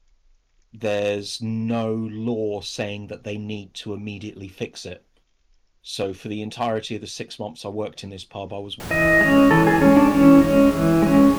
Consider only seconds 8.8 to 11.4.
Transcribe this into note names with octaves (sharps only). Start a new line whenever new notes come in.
E3 D#5
G#3 C#4
E3 A4
G#4
G#3 C#4
D4
E3 C#4
G#3 C#4
E3
G#3 C#4